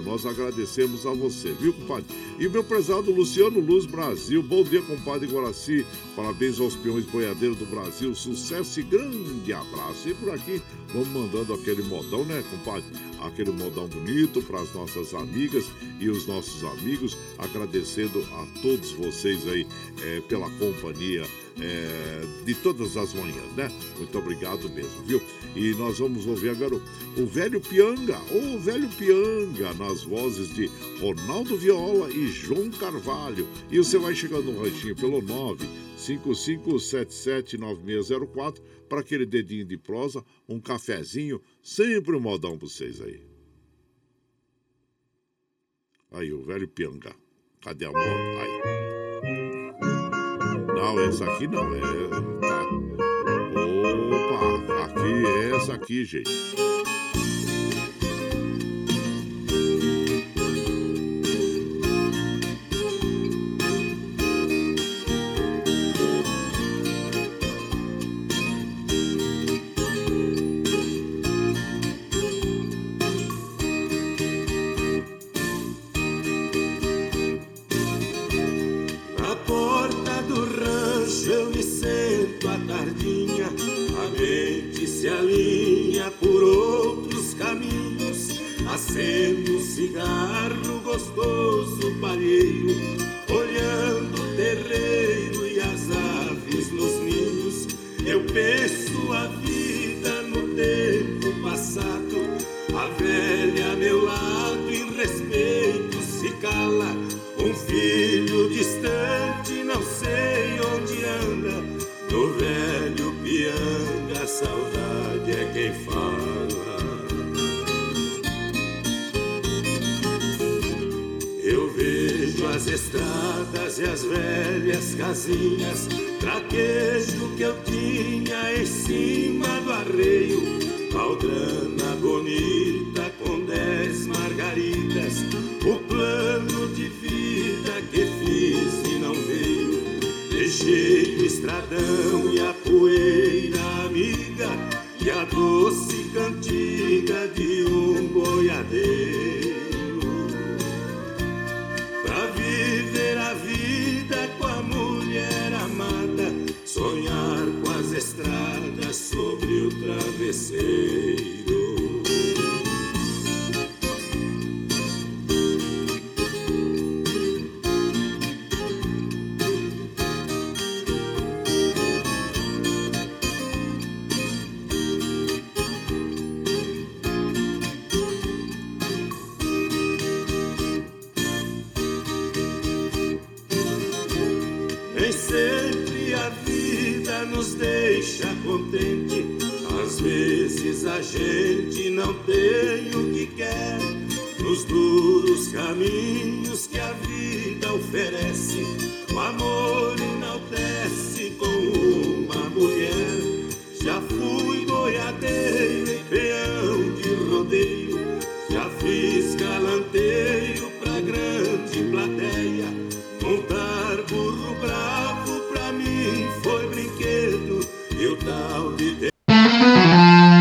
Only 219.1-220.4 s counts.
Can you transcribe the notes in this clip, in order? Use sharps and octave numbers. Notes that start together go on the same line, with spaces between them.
A3
A#3
B3
F#3
E3
F3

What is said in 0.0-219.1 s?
nós agradecemos a você, viu, compadre? E meu prezado Luciano Luz Brasil, bom dia, compadre Guaraci. Parabéns aos peões boiadeiros do Brasil, sucesso e grande abraço. E por aqui, vamos mandando aquele modão, né, compadre? Aquele modão bonito para as nossas amigas e os nossos amigos, agradecendo a todos vocês aí é, pela companhia é, de todas as manhãs, né? Muito obrigado mesmo, viu? E nós vamos ouvir agora o, velho Pianga, o velho Pianga, nas vozes de Ronaldo Viola e João Carvalho. E você vai chegando no ranchinho pelo 955779604 para aquele dedinho de prosa, um cafezinho, sempre um modão para vocês aí. Aí, o velho Pianga. Cadê a moda? Aí. Não, essa aqui não, é. Tá. Opa, aqui é essa aqui, gente. Acendo cigarro gostoso palheiro, olhando o terreiro e as aves nos ninhos. Eu penso a vida no tempo passado, a velha a meu lado em respeito se cala. Um filho distante, não sei onde anda, no velho pianga, a saudade é quem fala. Estradas e as velhas casinhas, traquejo que eu tinha em cima do arreio, aldrana bonita com dez margaridas. O plano de vida que fiz e não veio. Deixei o estradão e a poeira amiga e a doce cantiga de travesseiro.